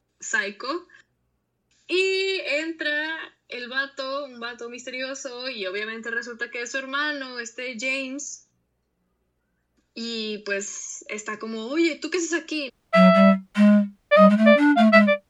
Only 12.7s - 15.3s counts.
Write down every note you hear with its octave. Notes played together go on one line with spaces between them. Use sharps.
F#3 E5
G3
G#3
D5
G3 D#5
G#3
A3
D5
D4
A3 F5
G#3 E5
D5